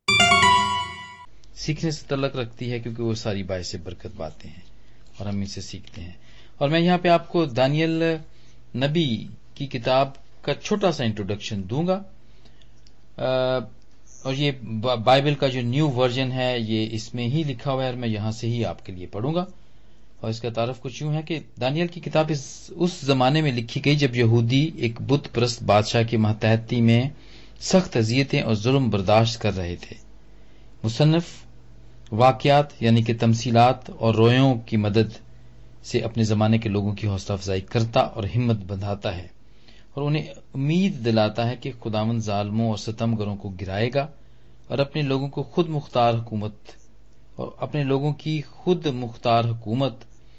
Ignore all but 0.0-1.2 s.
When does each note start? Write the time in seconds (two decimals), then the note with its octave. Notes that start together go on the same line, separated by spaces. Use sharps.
0.08 D6
0.20 F5
0.31 C#6
0.43 B5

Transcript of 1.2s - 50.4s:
सीखने से तलक रखती है क्योंकि वो सारी बायस बरकत बातें हैं और हम इसे सीखते हैं। और मैं यहाँ पे आपको दानियल नबी की किताब का छोटा सा इंट्रोडक्शन दूँगा। और ये बाइबल का जो न्यू वर्जन है, ये इसमें ही लिखा हुआ है और मैं यहाँ से ही आपके लिए पढ़ूँगा। और इसका तारफ कुछ यूँ है कि दानियल की किताब इस, उस जमाने में लिखी गई जब यहूदी एक बुत प्रस्त बादशाह की महतहती में सख्त अजियतें और जुल्म बर्दाश्त कर रहे थे। मुसन्फ वाकयात, यानी कि तमसीलात और रोयों की मदद से अपने जमाने के लोगों की हौसला अफजाई करता और हिम्मत बंधाता है और उन्हें उम्मीद दिलाता है कि खुदावन जालमों और सतमगरों को गिराएगा और अपने लोगों को खुद मुख्तार हुकूमत और अपने लोगों की खुद मुख्तार हुकूमत